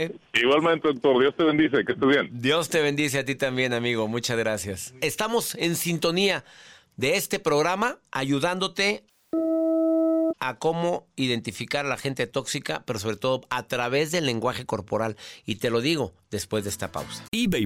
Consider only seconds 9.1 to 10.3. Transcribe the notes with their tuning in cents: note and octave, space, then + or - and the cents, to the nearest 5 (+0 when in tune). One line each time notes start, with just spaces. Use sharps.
E4 -30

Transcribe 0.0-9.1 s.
¿eh? Igualmente, doctor. Dios te bendice. Que estés bien. Dios te bendice a ti también, amigo. Muchas gracias. Estamos en sintonía de este programa ayudándote